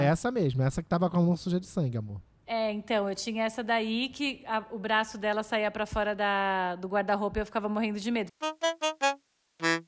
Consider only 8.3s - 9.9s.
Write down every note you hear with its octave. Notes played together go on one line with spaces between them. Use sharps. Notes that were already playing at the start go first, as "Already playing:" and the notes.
D#4
E4
D#4
C#4
E3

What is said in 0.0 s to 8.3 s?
É essa mesmo, essa que tava com a mão suja de sangue, amor. É, então, eu tinha essa daí que a- o braço dela saía pra fora da, do guarda-roupa e eu ficava morrendo de medo.